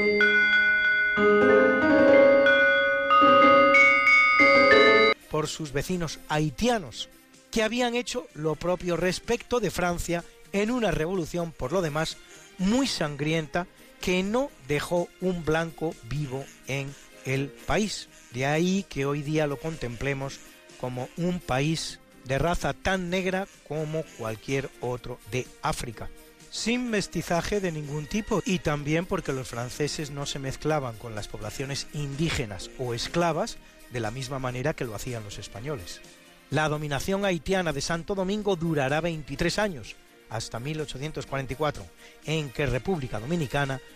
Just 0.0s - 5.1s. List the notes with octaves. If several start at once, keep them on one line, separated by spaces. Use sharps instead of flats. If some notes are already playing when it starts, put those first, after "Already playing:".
Already playing: G#3 C7
F#6
F#6
F#6
G#3 D#6
C4
A3 A6
D#4 C7
C#4
C4
C#4
C7
F#6
F#6
D#6
C#4
C4
C#4 C7
C#7
C#7
C#4 C7
C4
A3 A6
A3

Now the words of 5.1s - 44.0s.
por sus vecinos haitianos, que habían hecho lo propio respecto de Francia en una revolución, por lo demás, muy sangrienta, que no dejó un blanco vivo en el país. De ahí que hoy día lo contemplemos como un país de raza tan negra como cualquier otro de África, sin mestizaje de ningún tipo y también porque los franceses no se mezclaban con las poblaciones indígenas o esclavas de la misma manera que lo hacían los españoles. La dominación haitiana de Santo Domingo durará 23 años, hasta 1844, en que República Dominicana